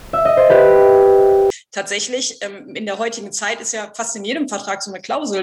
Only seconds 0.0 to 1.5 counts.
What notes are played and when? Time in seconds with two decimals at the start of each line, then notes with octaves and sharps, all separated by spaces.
0.13 E5
0.25 D#5
0.37 C5
0.49 G4 B4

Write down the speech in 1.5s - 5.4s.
tatsächlich ähm, in der heutigen Zeit ist ja fast in jedem Vertrag so eine Klausel